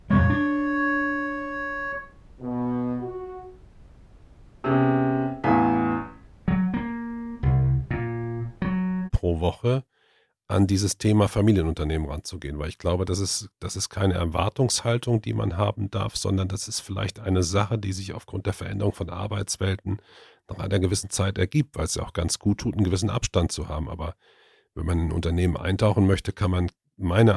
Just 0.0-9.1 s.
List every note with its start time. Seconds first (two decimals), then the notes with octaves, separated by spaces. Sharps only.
0.10 F2 A#2 G3 C#5
0.30 D4
2.40 B2
3.02 F#4
4.64 C3 B3 C#4 G#4
5.44 A1 E2 E3 F5 G#5 B6
6.48 F#3
6.74 A#3
7.43 C2
7.91 A#2
8.62 F#3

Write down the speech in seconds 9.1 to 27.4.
pro Woche, an dieses Thema Familienunternehmen ranzugehen, weil ich glaube, das ist, das ist keine Erwartungshaltung, die man haben darf, sondern das ist vielleicht eine Sache, die sich aufgrund der Veränderung von Arbeitswelten nach einer gewissen Zeit ergibt, weil es ja auch ganz gut tut, einen gewissen Abstand zu haben. Aber wenn man in ein Unternehmen eintauchen möchte, kann man meiner